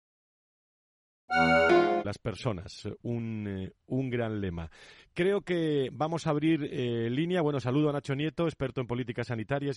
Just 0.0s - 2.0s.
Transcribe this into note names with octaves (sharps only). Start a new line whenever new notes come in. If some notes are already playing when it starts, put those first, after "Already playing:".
E2 F#5 F6
G#2 F4